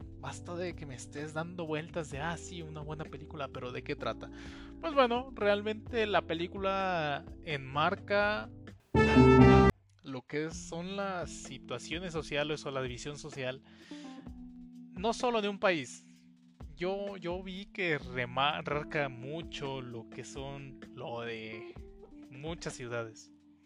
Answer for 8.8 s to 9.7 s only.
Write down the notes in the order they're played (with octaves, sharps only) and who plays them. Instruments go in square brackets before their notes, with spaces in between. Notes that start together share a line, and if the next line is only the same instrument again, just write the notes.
[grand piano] D2 [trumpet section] A4
[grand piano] C3
[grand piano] C2 [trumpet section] G4